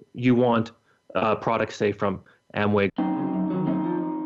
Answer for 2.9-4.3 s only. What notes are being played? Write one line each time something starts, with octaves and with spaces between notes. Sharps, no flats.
F#2 C4 D#4
C#3 F#3
F#2
D#3 F#3
F#2 C4 D#4
F3